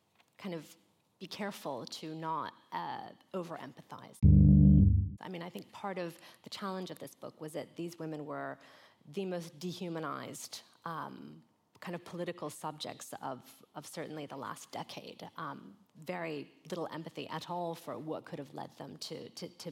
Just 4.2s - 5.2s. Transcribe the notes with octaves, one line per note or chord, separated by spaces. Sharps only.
D2 G2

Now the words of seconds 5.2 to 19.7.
I mean, I think part of the challenge of this book was that these women were the most dehumanized um, kind of political subjects of, of certainly the last decade. Um, very little empathy at all for what could have led them to, to, to